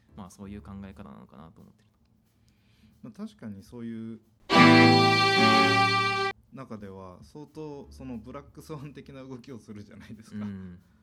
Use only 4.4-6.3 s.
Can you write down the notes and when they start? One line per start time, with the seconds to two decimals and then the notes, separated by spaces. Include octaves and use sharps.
4.51 A2 E3 G3 B3 E4 G4
5.35 A2 F#3 C#4